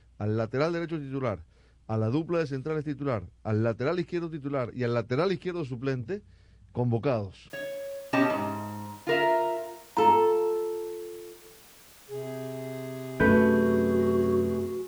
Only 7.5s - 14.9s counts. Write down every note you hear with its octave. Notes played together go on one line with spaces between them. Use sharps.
C#5
B2 C#4 G4 D#5 A5
G#2
F4 A#4 E5
F4 A4 A#5
C3 G#4
F#2 A3 C#4 F#4 B4 G6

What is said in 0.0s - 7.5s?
al lateral derecho titular, a la dupla de centrales titular, al lateral izquierdo titular y al lateral izquierdo suplente convocados.